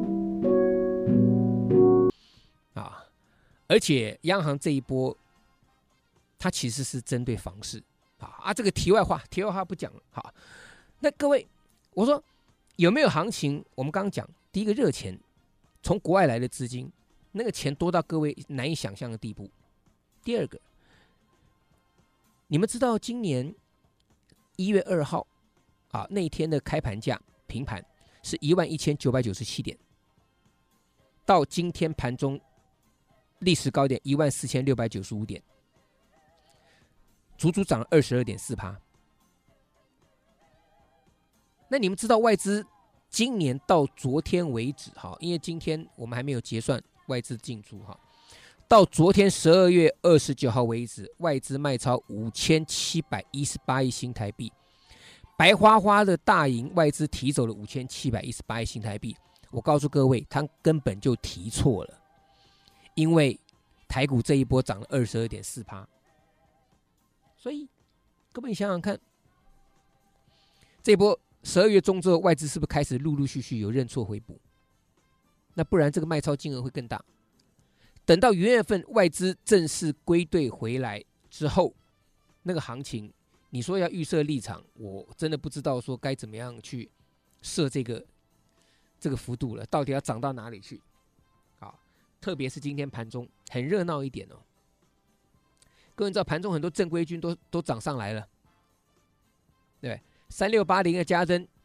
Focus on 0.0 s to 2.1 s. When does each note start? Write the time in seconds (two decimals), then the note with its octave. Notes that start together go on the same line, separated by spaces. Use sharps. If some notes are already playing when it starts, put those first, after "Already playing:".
Already playing: G3 A#3 E4
0.42 B3 F#4 C#5
1.06 A#2 G3 B3
1.70 D3 A#3 C#4 F#4 A#4